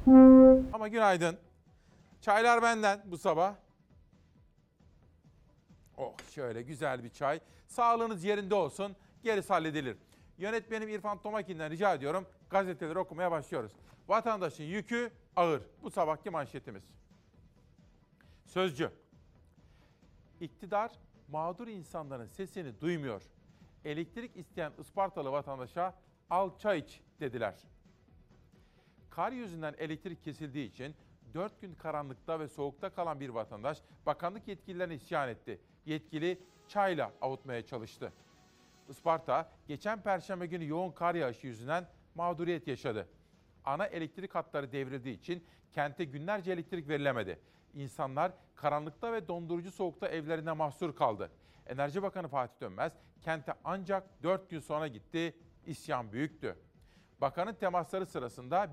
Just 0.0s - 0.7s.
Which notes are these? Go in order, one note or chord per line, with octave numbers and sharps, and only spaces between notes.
C4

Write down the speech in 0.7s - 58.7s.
Ama günaydın. Çaylar benden bu sabah. Oh şöyle güzel bir çay. Sağlığınız yerinde olsun. Gerisi halledilir. Yönetmenim İrfan Tomakin'den rica ediyorum. Gazeteleri okumaya başlıyoruz. Vatandaşın yükü ağır. Bu sabahki manşetimiz. Sözcü. İktidar mağdur insanların sesini duymuyor. Elektrik isteyen Ispartalı vatandaşa al çay iç dediler. Kar yüzünden elektrik kesildiği için 4 gün karanlıkta ve soğukta kalan bir vatandaş bakanlık yetkililerine isyan etti. Yetkili çayla avutmaya çalıştı. Isparta geçen perşembe günü yoğun kar yağışı yüzünden mağduriyet yaşadı. Ana elektrik hatları devrildiği için kente günlerce elektrik verilemedi. İnsanlar karanlıkta ve dondurucu soğukta evlerine mahsur kaldı. Enerji Bakanı Fatih Dönmez kente ancak 4 gün sonra gitti. İsyan büyüktü. Bakanın temasları sırasında